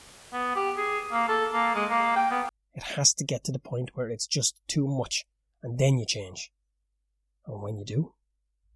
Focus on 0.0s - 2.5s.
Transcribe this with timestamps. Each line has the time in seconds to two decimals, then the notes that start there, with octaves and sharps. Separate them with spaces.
0.33 B3
0.56 G4
0.78 G#4
1.12 A#3
1.28 A4
1.53 A#3
1.75 G#3
1.90 A#3
2.16 G5
2.31 B3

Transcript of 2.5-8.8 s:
It has to get to the point where it's just too much, and then you change. And when you do,